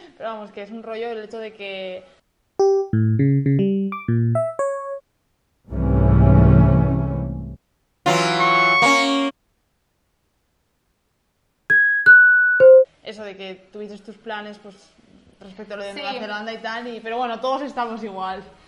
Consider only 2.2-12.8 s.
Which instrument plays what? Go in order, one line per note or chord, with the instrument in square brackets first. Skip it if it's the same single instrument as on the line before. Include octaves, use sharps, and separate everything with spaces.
[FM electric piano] G4
A2
C#3
C#3
G3
D6
A#2
E5
C#5
[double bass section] C2 G#2 C3 E3 A3 C#4
[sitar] E3 F#3 F4
[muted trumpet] C#6
[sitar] A#3 C#4
[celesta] G#6
F#6
C5